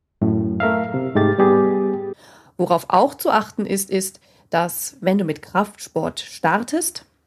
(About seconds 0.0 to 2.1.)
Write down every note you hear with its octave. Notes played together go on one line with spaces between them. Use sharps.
F#2 A2
A3 A#4 E5 F5
C3
G#2 G#3 A3 G4 A6
G3 B3 G4 G#4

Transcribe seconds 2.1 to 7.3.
Worauf auch zu achten ist, ist, dass wenn du mit Kraftsport startest,